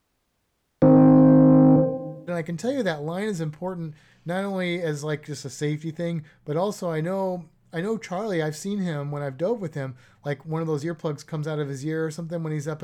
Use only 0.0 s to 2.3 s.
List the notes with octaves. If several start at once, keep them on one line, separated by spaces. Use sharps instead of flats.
D#3 C4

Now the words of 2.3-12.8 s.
And I can tell you that line is important not only as like just a safety thing, but also I know I know Charlie. I've seen him when I've dove with him. Like one of those earplugs comes out of his ear or something when he's up